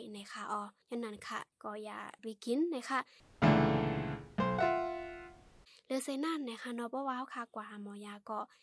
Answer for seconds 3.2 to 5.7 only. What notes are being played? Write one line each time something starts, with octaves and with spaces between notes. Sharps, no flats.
C#2 A#2 D3 E3 A3
B1 C5
F4 E5 F#5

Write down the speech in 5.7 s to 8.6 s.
เลอเซนั่นนะคะเนาะเพราะว่าค่ะกว่าหมอยาก็